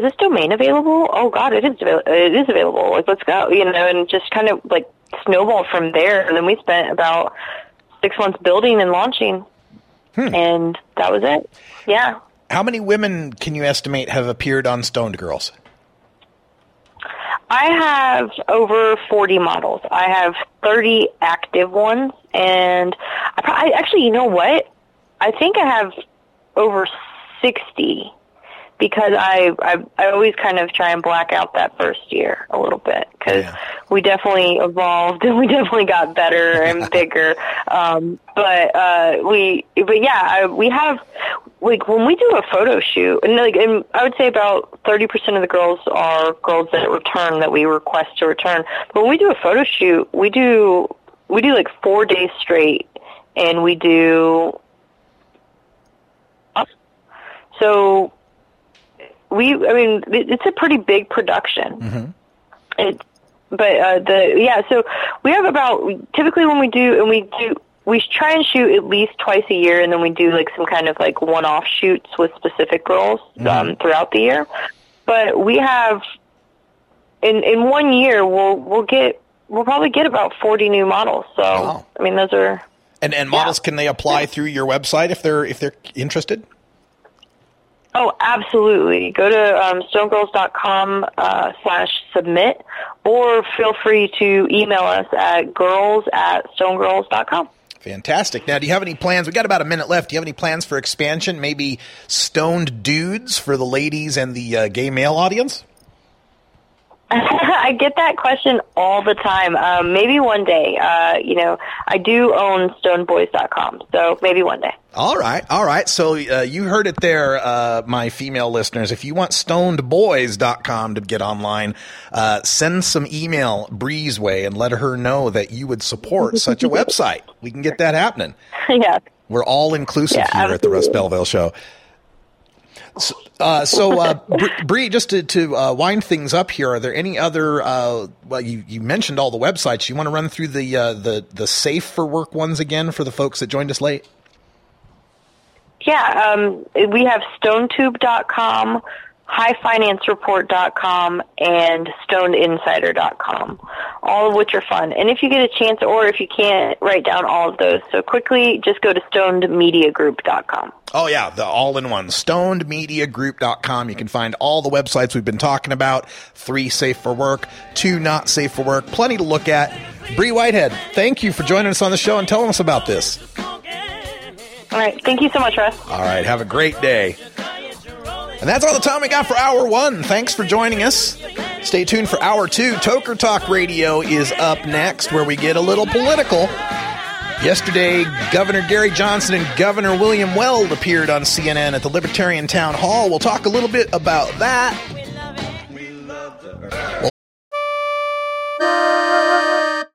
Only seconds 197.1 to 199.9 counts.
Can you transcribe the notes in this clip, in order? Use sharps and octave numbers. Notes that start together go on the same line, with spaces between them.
D5
D#4 F4 D5 D#5 G6